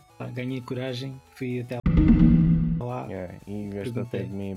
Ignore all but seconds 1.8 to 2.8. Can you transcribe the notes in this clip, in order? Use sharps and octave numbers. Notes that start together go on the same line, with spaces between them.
E3
D#4
A#3
E3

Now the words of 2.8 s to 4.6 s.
lá. Yeah, e de até de mim